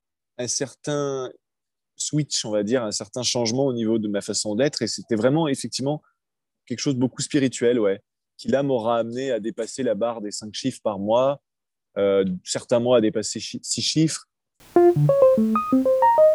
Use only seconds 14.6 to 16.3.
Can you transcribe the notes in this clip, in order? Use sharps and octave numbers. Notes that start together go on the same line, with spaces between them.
F4
D3
C#5
C5
A3
D#6
C4
C5
A#5
D#5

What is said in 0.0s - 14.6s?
un certain switch, on va dire, un certain changement au niveau de ma façon d'être. Et c'était vraiment effectivement quelque chose de beaucoup spirituel, ouais, qui là m'aura amené à dépasser la barre des cinq chiffres par mois, euh, certains mois à dépasser six chiffres.